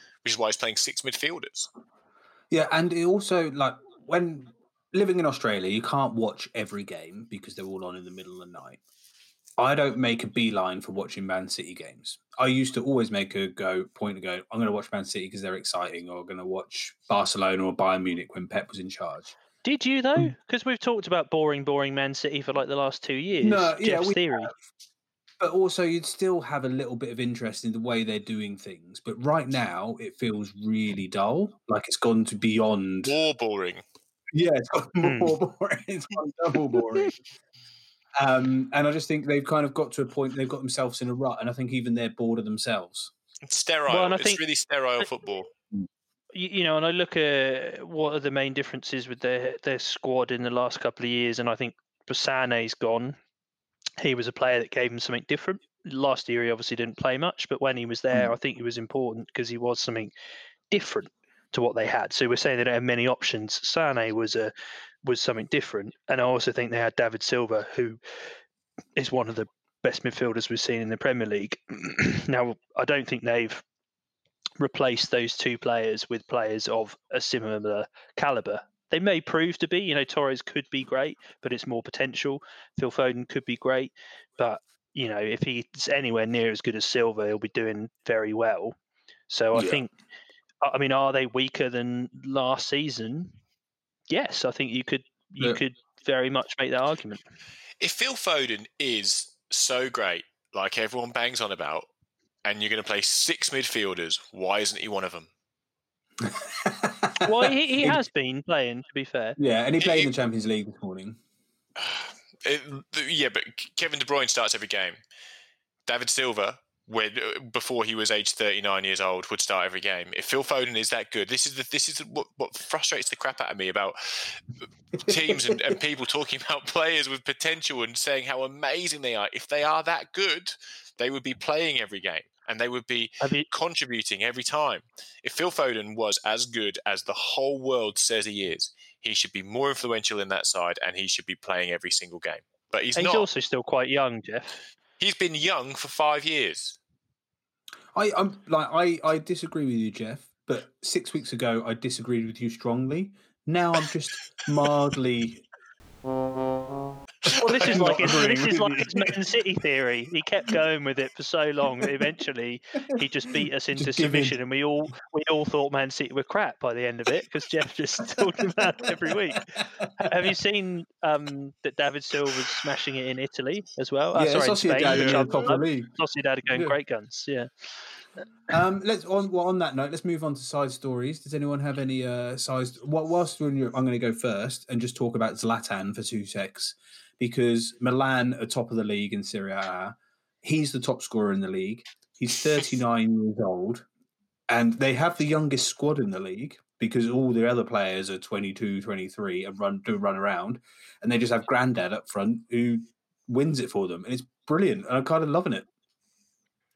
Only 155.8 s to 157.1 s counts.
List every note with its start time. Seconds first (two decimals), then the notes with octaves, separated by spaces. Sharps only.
156.04 C3
156.36 C3
156.67 C#3